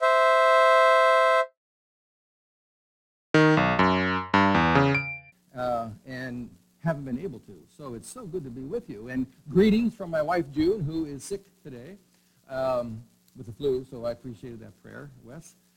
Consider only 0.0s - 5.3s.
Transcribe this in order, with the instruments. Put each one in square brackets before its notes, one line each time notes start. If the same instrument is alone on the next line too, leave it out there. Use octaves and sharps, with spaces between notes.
[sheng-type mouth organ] C5 E5
[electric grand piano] D#3
B1
F#2
G2
E2
C#3
D7